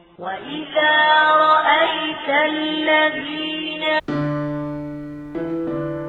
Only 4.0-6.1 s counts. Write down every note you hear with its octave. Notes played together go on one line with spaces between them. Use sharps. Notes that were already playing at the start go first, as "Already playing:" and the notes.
D3 D4
E3 E4
D3 D4